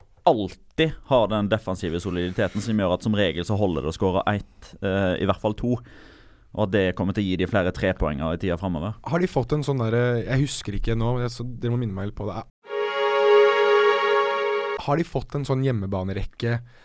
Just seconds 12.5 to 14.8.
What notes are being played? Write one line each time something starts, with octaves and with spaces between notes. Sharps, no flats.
G#4 A#4 C#5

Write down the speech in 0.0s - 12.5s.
alltid har den defensive soliditeten som gjør at som regel så holder det å skåre ett, eh, i hvert fall to. Og at det kommer til å gi de flere trepoenger i tida framover. Har de fått en sånn derre Jeg husker ikke nå, dere må minne meg litt på det.